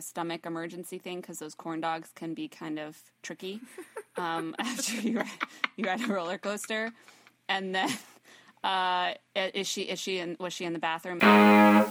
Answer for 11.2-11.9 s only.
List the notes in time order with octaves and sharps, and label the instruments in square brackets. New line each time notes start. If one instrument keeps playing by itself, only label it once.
[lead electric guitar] G#2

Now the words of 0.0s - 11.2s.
a stomach emergency thing because those corn dogs can be kind of tricky um, after you you ride a roller coaster, and then uh, is she is she in was she in the bathroom